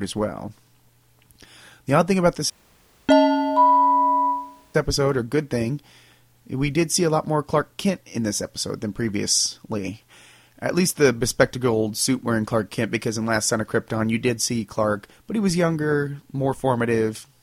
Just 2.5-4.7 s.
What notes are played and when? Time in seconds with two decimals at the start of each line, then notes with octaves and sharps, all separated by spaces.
3.09 C#4 D#5 A5
3.56 B5